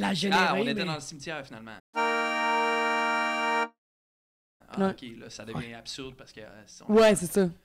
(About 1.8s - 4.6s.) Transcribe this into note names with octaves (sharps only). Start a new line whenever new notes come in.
A#3 D#4 A#4 G5 F6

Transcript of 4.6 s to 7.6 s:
Ah, Ouais. ok, là, ça devient absurde parce que. euh, si on- Ouais, c'est ça.